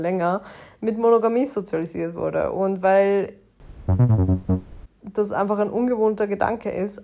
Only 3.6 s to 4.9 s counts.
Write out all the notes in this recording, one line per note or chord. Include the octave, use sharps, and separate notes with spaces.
F#2
B2
A2
F#2
F#2
F#2